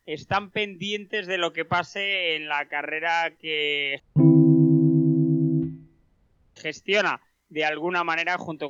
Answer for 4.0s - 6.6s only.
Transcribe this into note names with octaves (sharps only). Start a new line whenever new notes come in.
D3 D#3 C4 E4